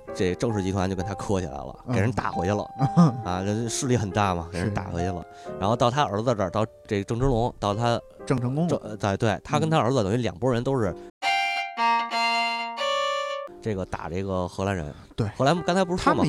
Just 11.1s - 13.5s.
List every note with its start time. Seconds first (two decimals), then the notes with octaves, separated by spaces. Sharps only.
11.23 F5 G5
11.77 A#3
12.10 A#3 F5
12.78 C#5 D5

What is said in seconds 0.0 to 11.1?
这郑氏集团就跟他磕起来了，给人打回去了啊，这势力很大嘛，给人打回去了。然后到他儿子这儿，到这郑芝龙，到他郑成功，对对，他跟他儿子等于两拨人都是。